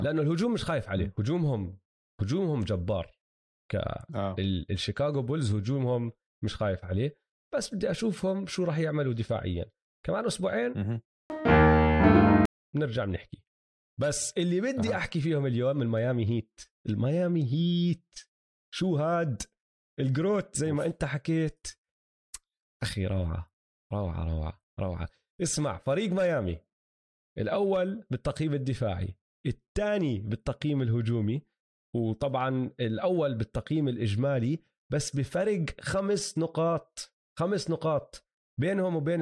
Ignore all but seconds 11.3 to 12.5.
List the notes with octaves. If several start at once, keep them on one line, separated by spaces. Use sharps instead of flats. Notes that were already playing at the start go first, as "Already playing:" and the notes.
Already playing: D#4
D#2 D#3 A#3
G2 D#3 A3
F4
D#4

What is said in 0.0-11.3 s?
لأنه الهجوم مش خايف عليه. هجومهم هجومهم جبار. ك آه. الشيكاغو بولز هجومهم مش خايف عليه. بس بدي أشوفهم شو راح يعملوا دفاعيا. كمان أسبوعين